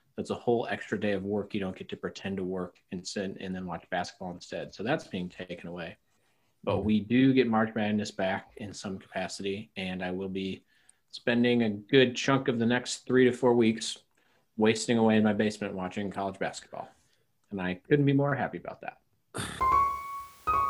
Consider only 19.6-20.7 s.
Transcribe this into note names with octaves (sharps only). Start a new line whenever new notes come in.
C6
C#6
D#6
C#6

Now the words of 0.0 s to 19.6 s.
That's a whole extra day of work. You don't get to pretend to work instead and then watch basketball instead. So that's being taken away. But we do get March Madness back in some capacity, and I will be spending a good chunk of the next three to four weeks wasting away in my basement watching college basketball. And I couldn't be more happy about that.